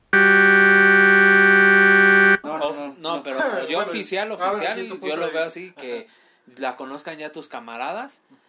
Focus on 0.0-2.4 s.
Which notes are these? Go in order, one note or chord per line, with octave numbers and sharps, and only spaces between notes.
G3 F#4 G4